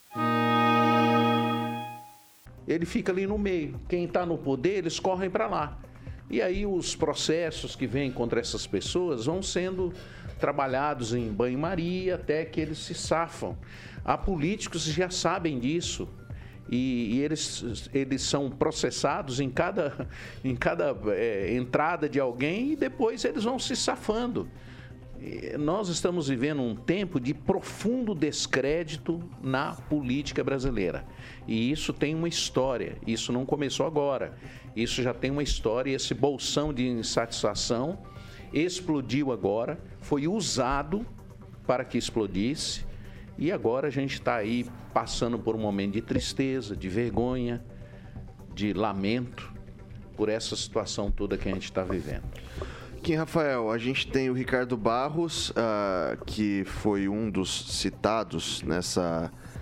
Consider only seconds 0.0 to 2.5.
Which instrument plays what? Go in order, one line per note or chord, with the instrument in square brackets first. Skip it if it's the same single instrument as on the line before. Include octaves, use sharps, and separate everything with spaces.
[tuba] A#2 [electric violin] D#4 [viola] G#5 [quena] D#6